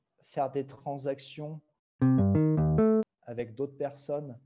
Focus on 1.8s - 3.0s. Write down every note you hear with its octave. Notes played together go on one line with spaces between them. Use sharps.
C3
G2
D#3
D#2
A3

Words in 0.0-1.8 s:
faire des transactions